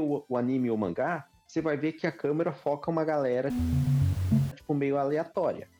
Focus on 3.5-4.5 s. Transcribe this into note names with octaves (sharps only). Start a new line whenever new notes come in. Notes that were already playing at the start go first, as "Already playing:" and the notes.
Already playing: B3
E2
C#3
C#3
F#2
F#2
C#3 A3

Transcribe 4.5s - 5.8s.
tipo, meio aleatória.